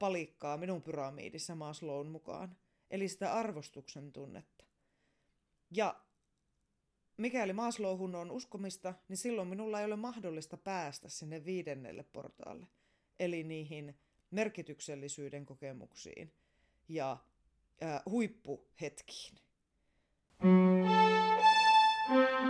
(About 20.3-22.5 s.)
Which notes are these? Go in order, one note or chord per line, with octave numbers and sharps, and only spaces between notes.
F#3
A4
A5
C4